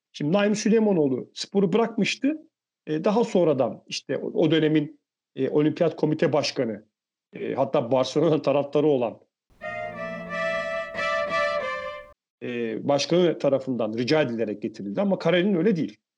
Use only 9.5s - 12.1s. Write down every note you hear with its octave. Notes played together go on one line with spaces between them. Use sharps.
A#2 F3 A3 D#5 F5
D5 E5
D5 E5
D5 E5
D5 E5
C5 D5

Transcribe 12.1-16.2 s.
e, başkanı tarafından rica edilerek getirildi ama Karelin öyle değil.